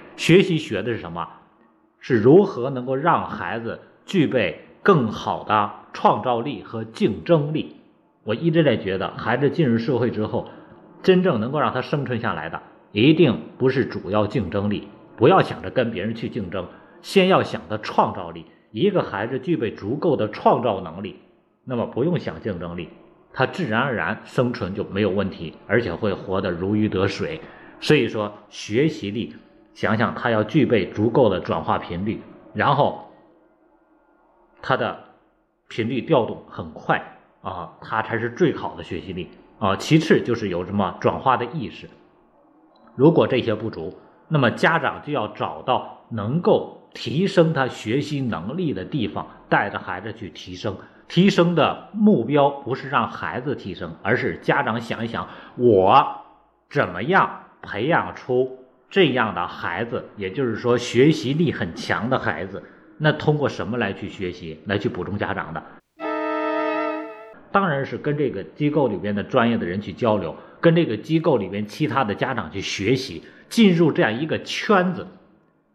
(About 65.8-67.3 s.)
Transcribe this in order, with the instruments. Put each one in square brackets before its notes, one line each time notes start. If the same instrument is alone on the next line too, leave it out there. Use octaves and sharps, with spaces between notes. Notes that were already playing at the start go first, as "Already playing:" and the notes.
[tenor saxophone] D#4 [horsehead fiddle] A4 E5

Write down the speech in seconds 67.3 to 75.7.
当然是跟这个机构里边的专业的人去交流，跟这个机构里边其他的家长去学习，进入这样一个圈子，